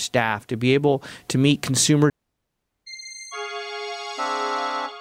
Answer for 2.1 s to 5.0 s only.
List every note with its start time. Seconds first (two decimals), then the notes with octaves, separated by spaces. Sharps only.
2.86 C7
3.31 G#4 F5 C#6
4.18 C4 D4 E5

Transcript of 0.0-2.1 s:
staff to be able to meet consumer